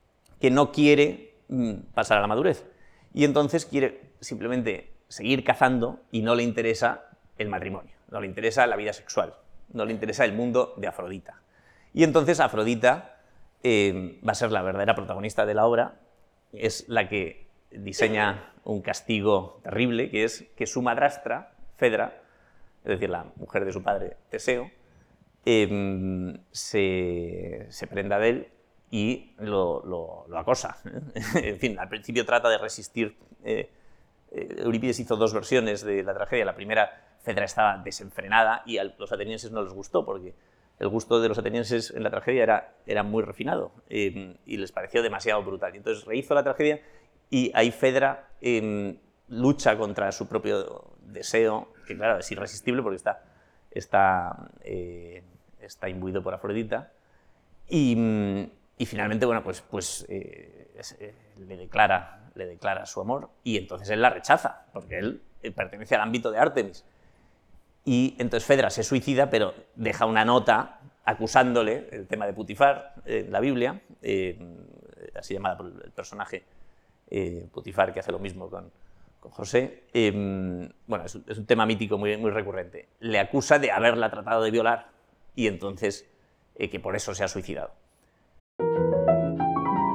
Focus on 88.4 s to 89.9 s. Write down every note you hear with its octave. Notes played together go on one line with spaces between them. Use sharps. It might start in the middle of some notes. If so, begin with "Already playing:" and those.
E3 A#4
E2 B4
E2 C#5
E3 E5
C#3
C#3 G5
C#3 C#6
B5
G3 A#5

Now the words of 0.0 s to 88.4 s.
que no quiere mm, pasar a la madurez. Y entonces quiere simplemente seguir cazando y no le interesa el matrimonio, no le interesa la vida sexual, no le interesa el mundo de Afrodita. Y entonces Afrodita va a ser la verdadera protagonista de la obra, es la que diseña un castigo terrible, que es que su madrastra, Fedra, es decir, la mujer de su padre, Teseo, em, se, prenda de él y lo, acosa. en fin, al principio trata de resistir. Eh, eh, Eurípides hizo dos versiones de la tragedia. La primera, Fedra estaba desenfrenada y a los atenienses no les gustó porque el gusto de los atenienses en la tragedia era, era muy refinado em, y les pareció demasiado brutal. Entonces rehizo la tragedia y ahí Fedra em, lucha contra su propio deseo, que claro, es irresistible porque está, está, eh, está imbuido por Afrodita. Y, y finalmente, bueno, pues, pues eh, eh, le, declara, le declara su amor y entonces él la rechaza, porque él pertenece al ámbito de Artemis. Y entonces Fedra se suicida, pero deja una nota acusándole el tema de Putifar en la Biblia, así llamada por el personaje Putifar, que hace lo mismo con, con José, em, bueno, es, un tema mítico muy, muy recurrente. Le acusa de haberla tratado de violar y entonces eh, que por eso se ha suicidado.